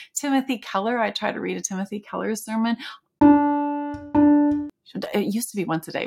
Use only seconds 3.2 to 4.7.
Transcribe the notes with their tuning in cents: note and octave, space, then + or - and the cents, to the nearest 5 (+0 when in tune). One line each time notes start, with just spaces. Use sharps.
D4 -20
D4 -5